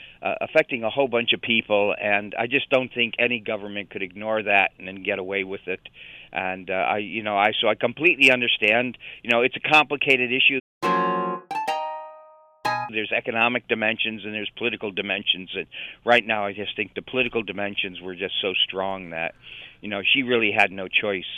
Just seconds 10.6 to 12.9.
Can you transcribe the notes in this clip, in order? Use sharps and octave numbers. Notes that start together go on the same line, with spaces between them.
F3 F#3 A#3 C#4
G5 A5
D#5 G5 A#5
B2 D#5 G#5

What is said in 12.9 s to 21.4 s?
There's economic dimensions and there's political dimensions. And right now, I just think the political dimensions were just so strong that, you know, she really had no choice.